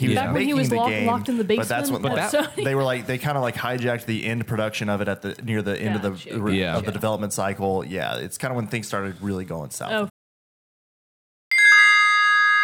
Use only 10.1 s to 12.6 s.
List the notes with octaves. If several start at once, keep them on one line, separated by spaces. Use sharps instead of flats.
C7
G#6
G6
D#6
B6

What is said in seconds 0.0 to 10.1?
He was Back when he making was the locked- game, locked in the basement, But that's basement what at that, Sony? they were like. They kind of like hijacked the end production of it at the near the end of Gotcha. the Yeah. of the development cycle. Yeah, it's kind of when things started really going south.